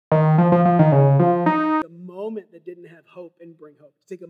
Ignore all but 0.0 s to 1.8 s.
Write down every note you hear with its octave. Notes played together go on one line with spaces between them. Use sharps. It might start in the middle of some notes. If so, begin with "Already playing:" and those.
D#3
F3
F3
F3
D#3
C#3
F3
D#4